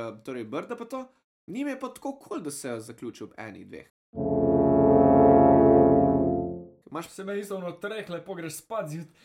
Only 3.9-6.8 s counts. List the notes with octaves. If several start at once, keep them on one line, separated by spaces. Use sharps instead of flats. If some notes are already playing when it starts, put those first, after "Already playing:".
C2 F2 C#3 F3 A3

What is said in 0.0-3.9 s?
torej Brda pa to, njim je pa tako kul, cool, da se zaključi ob enih dveh.